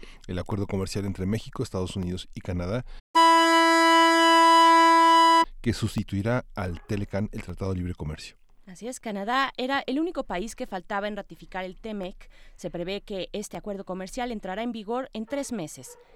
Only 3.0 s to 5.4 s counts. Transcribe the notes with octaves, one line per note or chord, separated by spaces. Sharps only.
E4 B5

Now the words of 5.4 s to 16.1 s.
que sustituirá al TELECAN, el Tratado de Libre Comercio. Así es, Canadá era el único país que faltaba en ratificar el TEMEC. Se prevé que este acuerdo comercial entrará en vigor en tres meses.